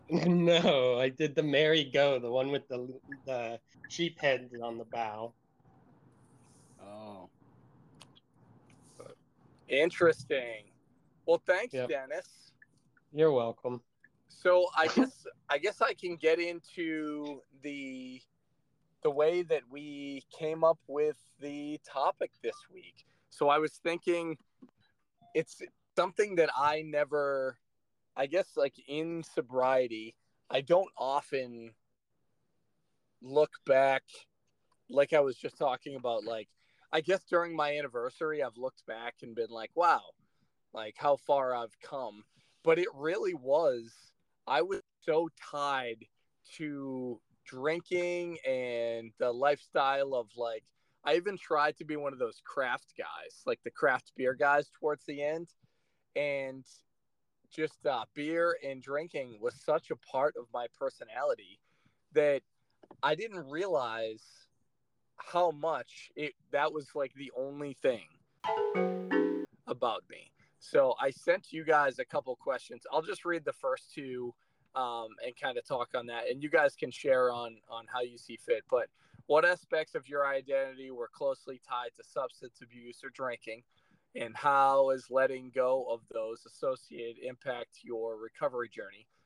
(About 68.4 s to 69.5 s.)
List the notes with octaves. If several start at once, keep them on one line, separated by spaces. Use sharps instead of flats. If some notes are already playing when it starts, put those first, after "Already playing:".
A4 E5 G#5 A5 B5
G#4 A#4
F#3 F#4 A#4 C5 F#5
C4 C#4 D#4 F#4 G#4 B4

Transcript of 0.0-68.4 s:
No, I did the Merry Go, the one with the the sheep heads on the bow. Oh. Interesting. Well, thanks, Yep. Dennis. You're welcome. So I guess I guess I can get into the the way that we came up with the topic this week. So I was thinking it's something that I never I guess like in sobriety, I don't often look back like I was just talking about like I guess during my anniversary I've looked back and been like, wow, like how far I've come. But it really was I was so tied to drinking and the lifestyle of like I even tried to be one of those craft guys, like the craft beer guys towards the end. And just uh, beer and drinking was such a part of my personality that I didn't realize how much it that was like the only thing